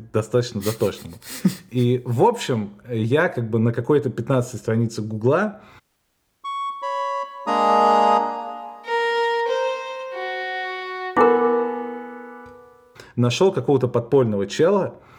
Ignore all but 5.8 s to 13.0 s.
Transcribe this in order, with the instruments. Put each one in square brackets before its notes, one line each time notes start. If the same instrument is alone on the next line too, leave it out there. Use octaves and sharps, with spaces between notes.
[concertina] C#6
C#5 B5
G#3 A#3 D4 G#4 A#5 D#6
[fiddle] A#4
C5
F#4
[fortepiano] B3 A4 [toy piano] E4 A#4 [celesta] G#5 D6